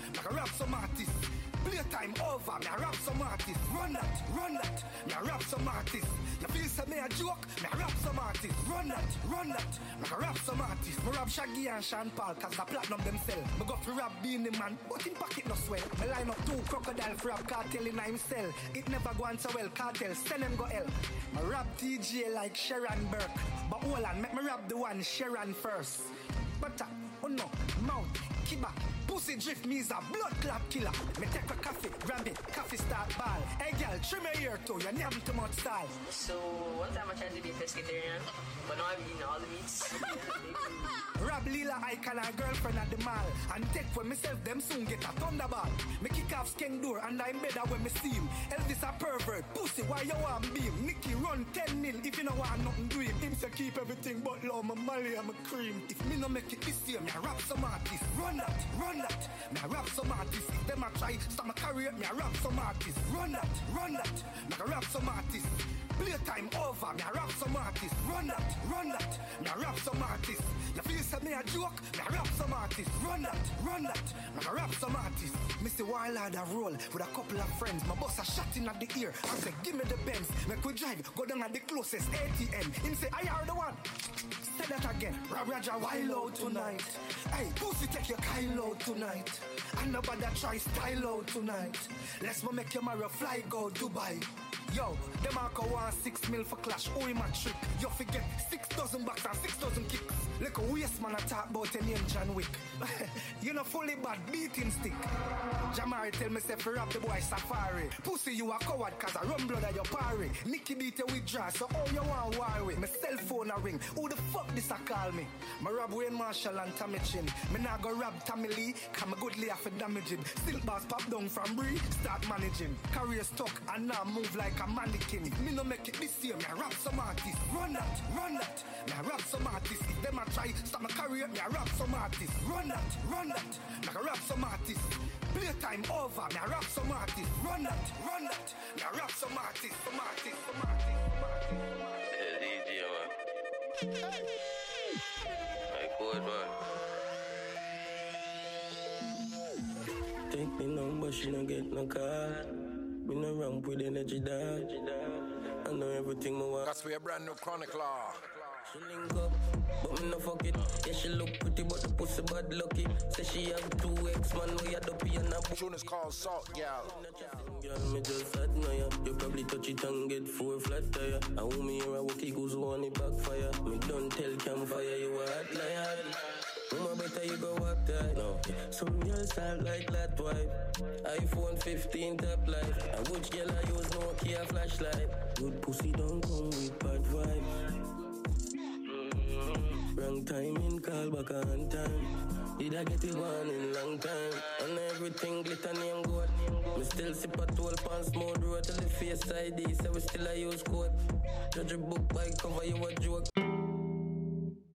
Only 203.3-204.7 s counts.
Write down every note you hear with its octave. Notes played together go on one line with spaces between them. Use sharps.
E2 G3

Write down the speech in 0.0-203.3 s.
Me a rap some artist. Playtime over, me a rap some artist. Run that, run that. Me a rap some artist. You feel say me a joke? Me a rap some artist. Run that, run that. Me a rap some artist. Me rap Shaggy and Sean Paul, cause the platinum them sell. Me go for rap Beenie Man, but in pocket no swell. Me line up two crocodile for rap Kartel in him cell. It never go on so well, Kartel, send them go hell. Me rap TJ like Sharon Burke. But hold on, make me rap the one Sharon first. But uh, oh no, mouth, kiba, pussy drift me is a blood clot killer. Me take a coffee, grab it, coffee start ball. Hey girl, trim your ear too, you name too much style. So one time I tried to be a pescatarian, but now I'm eating all the meats. Rob Lila icon her girlfriend at the mall. And take for myself them soon get a thunderball. Me kick off skeng door and I'm better when me see him Elvis a pervert, pussy why you want beam? Nicky run 10 nil if you know want nothing do him Him say keep everything but love my Molly and my cream. If me no make it this year me a rap some artist. Run that, run that, me a rap some artist. If them a try stop my career me a rap some artist. Run that, run that, me a rap some artist Playtime over, me a rap some artist. Run that, run that, me a rap some artist. You feel say me a joke, me a rap some artist. Run that, run that, me a rap some artist. Mr. Wild a roll with a couple of friends. My boss a shot in at the ear. I say, give me the Benz, make we drive, go down at the closest ATM. Him say, I are the one. Say that again. Rob Roger wild out tonight. Hey, pussy take your Kyle out tonight. And nobody try style out tonight. Let's make your marry fly go Dubai. Yo, them a go want six mil for clash. Oh, a trick. You forget six dozen bucks and six dozen kicks. Like a waste man a talk about your name John Wick. you know fully bad beating stick. Jamari tell me say rap the boy safari. Pussy you a coward cause I run blood at your party. Nicky beat you with draw so all you want war. My cell phone a ring. Who the fuck this a call me? My rob Wayne Marshall and Tommy Chin. Me nah go rob Tommy Lee. Come a good for damage him. Still boss pop down from Bree. Start managing. Career stuck and now move like a mannequin. Me no make it this year, me a rap some artist. Run that, run that. Me a rap some artist. If them a try stop my career, me a rap some artist. Run that, run that. Me a rap some artist. Playtime over, me a rap some artist. Run that, run that. Me a rap some artist, some artist, some artist. Yeah, DJ, man. My good man. Take me number, she no get no call. Me no ramp with energy dog. I know everything me want. That's for your brand new chronicler. She link up, but me no fuck it. Yeah, she look pretty, but the pussy bad lucky. Say she have two ex man, we had dopey and a Tune is called Salt Gal. Girl, me just admire. You probably touch it and get four flat tire. I want me here, I walk it, goes on it backfire. Me don't tell campfire, you a hot liar. Mama better you go up tight. No, some girls style like that wife. iPhone 15 top life. I watch girl I use Nokia flashlight. Good pussy don't come with bad vibes. Wrong time in call back on time. Did I get it one in long time? And everything glitter name gold. Me still sip a 12 pound smooth road till the face ID. So we still I use code. Judge a book by cover, you a joke.